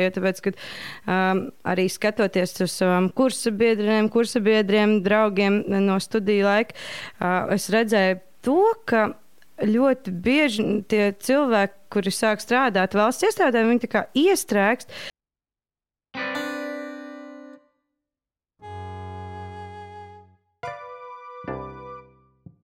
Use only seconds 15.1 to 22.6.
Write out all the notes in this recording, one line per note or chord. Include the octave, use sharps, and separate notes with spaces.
C4 B4 D5
D4
F#2 G#4
B4 D5 F5 D6
C2 D4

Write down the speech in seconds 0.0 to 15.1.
Jo tāpēc, kad, um, arī skatoties uz saviem um, kursabiedriem, kursabiedriem, draugiem no studiju laika, uh, es redzēju to, ka ļoti bieži tie cilvēki, kuri sāk strādāt valsts iestādē, viņi tā iestrēgst